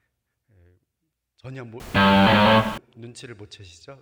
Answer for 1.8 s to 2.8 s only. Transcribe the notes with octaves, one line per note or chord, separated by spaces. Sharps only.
G2
A2
G#2
A2